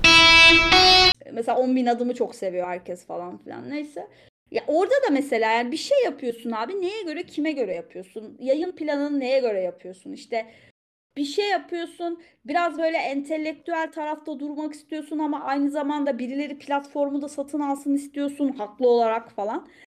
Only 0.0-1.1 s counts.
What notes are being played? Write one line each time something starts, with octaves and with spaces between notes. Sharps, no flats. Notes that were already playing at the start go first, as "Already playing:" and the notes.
E4
F#4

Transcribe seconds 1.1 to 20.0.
Mesela 10 bin adımı çok seviyor herkes falan filan neyse. Ya orada da mesela yani bir şey yapıyorsun abi neye göre kime göre yapıyorsun? Yayın planını neye göre yapıyorsun? İşte bir şey yapıyorsun biraz böyle entelektüel tarafta durmak istiyorsun ama aynı zamanda birileri platformu da satın alsın istiyorsun haklı olarak falan.